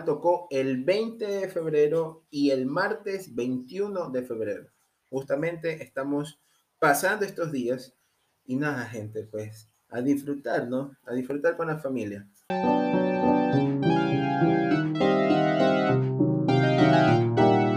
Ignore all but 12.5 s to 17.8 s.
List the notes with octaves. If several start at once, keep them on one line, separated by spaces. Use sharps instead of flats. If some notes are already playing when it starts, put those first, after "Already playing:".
Already playing: F#3 G5 A5
B3 D4
F#3
B3 D4
C#3 G5 A5
E3 G3 G5 G#5
F5 G5
C#3
E3 G3
D#3 E5 F#5
E5
G3 C4 D#5 F5
D#3 E5 F#5
G3 C4 E5 F#5
C3
D#3 F#3
C3 F5 G5
D#5 F5
D#3 F#3 E5 F#5
F#5 G#5
A#2 F5 G5
G3 A#3 D#4 G4 E5 F#5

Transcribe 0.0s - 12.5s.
tocó el 20 de febrero y el martes 21 de febrero. Justamente estamos pasando estos días y nada, gente, pues a disfrutar, ¿no? A disfrutar con la familia